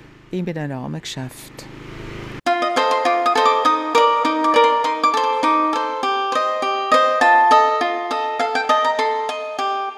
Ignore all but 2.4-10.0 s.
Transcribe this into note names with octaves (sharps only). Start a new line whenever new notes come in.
F4 F5
D#5
A4 C5 D#5 F5
C6
F4 D6
D#6
A4 C5 D#5
D6
D#4 D#6
A#4 D5 D6
D#4 D6
D6
A#4 D5
C6
D#4 C6
D6
A4 C5
D6
D#4 D6
A4 C5
G4
C5 D#5
G4
C5 D#5
F4 A5
A4 D#5
F4
A4 D#5
A4 F5
G5
D#5 A5
A#5
A4 C6
D#5
G4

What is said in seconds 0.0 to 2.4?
in einem Rahmengeschäft.